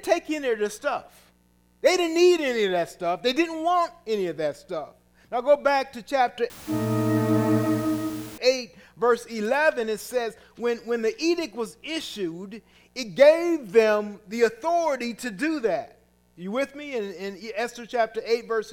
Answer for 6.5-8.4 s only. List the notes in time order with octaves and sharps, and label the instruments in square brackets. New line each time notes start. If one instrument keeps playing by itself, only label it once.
[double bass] A#2 A3 [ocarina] D#4